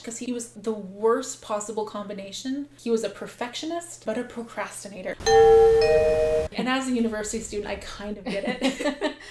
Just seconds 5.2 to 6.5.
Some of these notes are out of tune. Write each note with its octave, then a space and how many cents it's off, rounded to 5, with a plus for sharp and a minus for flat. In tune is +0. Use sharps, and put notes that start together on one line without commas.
A4 +40 G5 +10
A#4 +10 D#5 +0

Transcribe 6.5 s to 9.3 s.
And as a university student, I kind of get it.